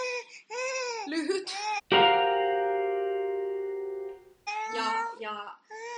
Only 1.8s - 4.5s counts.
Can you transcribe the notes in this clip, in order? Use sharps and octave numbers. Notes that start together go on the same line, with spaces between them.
F#4 G4 A#4 C5 F5 F#5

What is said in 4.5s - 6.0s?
Ja, ja